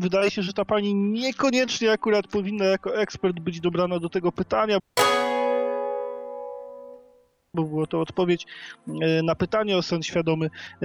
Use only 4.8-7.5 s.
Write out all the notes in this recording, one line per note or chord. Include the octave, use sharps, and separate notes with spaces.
B3 G#4 C#5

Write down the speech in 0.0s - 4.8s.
Wydaje się, że ta pani niekoniecznie akurat powinna jako ekspert być dobrana do tego pytania,